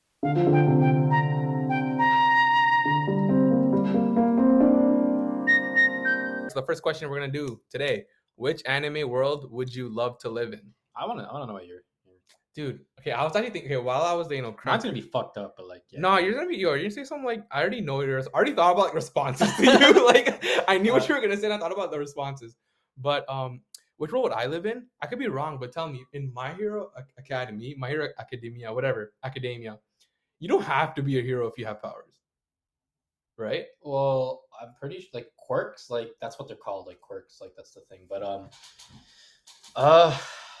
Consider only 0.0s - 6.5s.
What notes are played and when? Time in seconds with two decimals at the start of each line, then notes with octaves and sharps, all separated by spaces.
0.23 D3 F5
0.35 F3
0.47 D3
0.52 G5
0.67 C3
0.81 G5
1.10 A#5
1.69 G5
1.98 A#5
2.85 D3
3.07 G3
3.29 C4
3.51 A#3
3.73 G3
3.94 A#3
4.16 A#3
4.38 C4
4.60 D4
5.47 A#6
5.76 A#6
6.05 G6